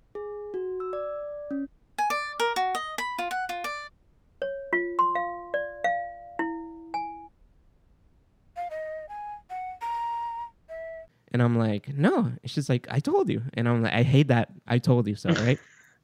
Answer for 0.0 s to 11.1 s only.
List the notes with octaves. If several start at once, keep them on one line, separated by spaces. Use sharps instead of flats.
G#4
F#4
E6
D5
C#4
G#5
D5
A#4
F#4
D#5
B5
F4
F#5
F4
D5
C#5
F4
C6
F5
D5
F5
E4
G#5
F5
D#5
G#5
F#5
A#5
E5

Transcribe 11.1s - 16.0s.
And I'm like, no. She's like, I told you. And I'm like, I hate that. I told you so, right?